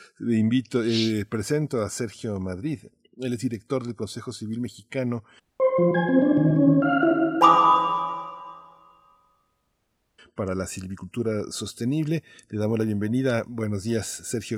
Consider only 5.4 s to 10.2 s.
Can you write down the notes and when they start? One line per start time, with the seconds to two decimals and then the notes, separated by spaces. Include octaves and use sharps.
5.60 C5
5.78 F3
5.94 G#5
6.08 C4
6.22 D4
6.37 D#3
6.56 C#4
6.82 F5
7.03 E4
7.41 C#5 G#5 B5 C6 D6 D#6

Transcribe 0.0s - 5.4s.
Le invito, eh, presento a Sergio Madrid. Él es director del Consejo Civil Mexicano